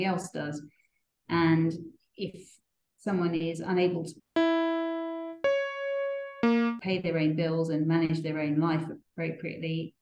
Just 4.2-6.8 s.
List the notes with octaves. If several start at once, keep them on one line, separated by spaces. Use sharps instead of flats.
E4
C#5
A#3